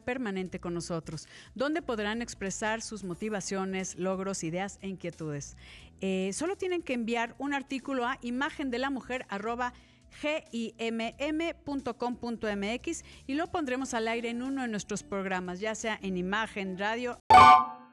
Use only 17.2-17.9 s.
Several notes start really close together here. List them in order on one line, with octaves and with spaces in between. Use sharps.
A5 F#5 D6 C6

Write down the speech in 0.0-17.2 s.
permanente con nosotros, donde podrán expresar sus motivaciones, logros, ideas e inquietudes. Eh, solo tienen que enviar un artículo a imagen de la mujer gimm.com.mx y lo pondremos al aire en uno de nuestros programas, ya sea en imagen, radio